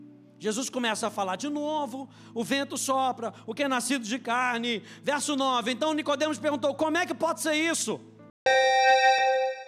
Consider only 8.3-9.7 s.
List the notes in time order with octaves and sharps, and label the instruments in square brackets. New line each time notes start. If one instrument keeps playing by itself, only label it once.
[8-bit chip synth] C5 G5 A#6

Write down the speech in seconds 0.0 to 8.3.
Jesus começa a falar de novo, o vento sopra, o que é nascido de carne. Verso 9. Então Nicodemos perguntou: "Como é que pode ser isso?"